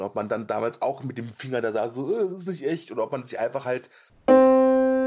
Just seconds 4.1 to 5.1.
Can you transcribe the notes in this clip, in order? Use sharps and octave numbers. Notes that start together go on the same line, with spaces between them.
C4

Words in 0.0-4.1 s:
Und ob man dann damals auch mit dem Finger da sah, so, äh, das ist nicht echt, oder ob man sich einfach halt